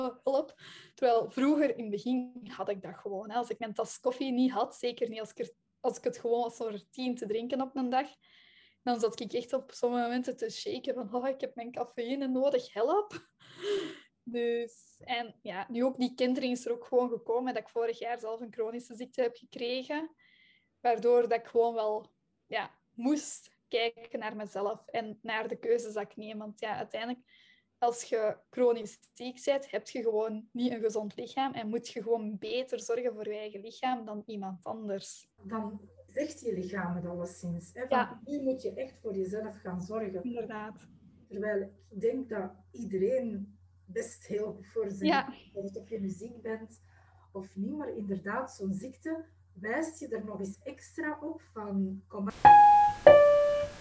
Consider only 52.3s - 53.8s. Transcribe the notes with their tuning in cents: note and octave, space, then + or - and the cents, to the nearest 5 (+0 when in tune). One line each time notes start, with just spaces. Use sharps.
G#5 -10
D5 -15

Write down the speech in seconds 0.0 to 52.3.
hulp. Terwijl vroeger in het begin had ik dat gewoon. Hè. Als ik mijn tas koffie niet had, zeker niet als ik, als ik het gewoon was om er tien te drinken op een dag, dan zat ik echt op sommige momenten te shaken van oh, ik heb mijn cafeïne nodig, help. Dus, en ja, nu ook die kinderen is er ook gewoon gekomen dat ik vorig jaar zelf een chronische ziekte heb gekregen. Waardoor dat ik gewoon wel ja, moest kijken naar mezelf en naar de keuzes dat ik neem. Want ja, uiteindelijk, als je chronisch ziek bent, heb je gewoon niet een gezond lichaam en moet je gewoon beter zorgen voor je eigen lichaam dan iemand anders. Dan zegt je lichaam het alleszins. Hè? Van, ja. Nu moet je echt voor jezelf gaan zorgen. Inderdaad. Terwijl ik denk dat iedereen best heel voor zijn ja. of je nu ziek bent of niet, maar inderdaad, zo'n ziekte wijst je er nog eens extra op van kom